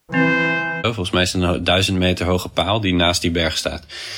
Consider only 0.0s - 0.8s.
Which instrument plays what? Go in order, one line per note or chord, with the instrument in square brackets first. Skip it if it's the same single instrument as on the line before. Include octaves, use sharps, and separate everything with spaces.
[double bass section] E3 [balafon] C4 [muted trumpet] C5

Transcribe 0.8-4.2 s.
Volgens mij is het een duizend meter hoge paal die naast die berg staat.